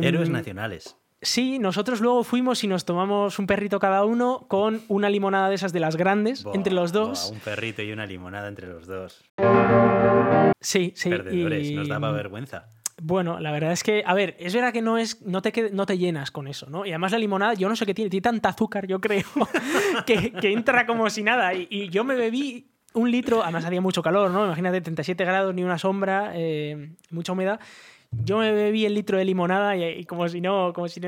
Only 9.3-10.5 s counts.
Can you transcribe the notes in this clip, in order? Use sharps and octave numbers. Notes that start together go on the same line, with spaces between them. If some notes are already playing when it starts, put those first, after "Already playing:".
A#2 G3
C2
A#2 G3
C2
A#2 G3
C3
D#3 G3 A#3